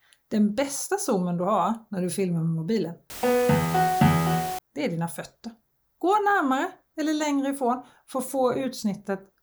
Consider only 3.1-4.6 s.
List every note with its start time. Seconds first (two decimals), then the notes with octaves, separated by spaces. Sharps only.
3.23 B3
3.49 E2
3.74 F#4
4.01 E2
4.26 F#4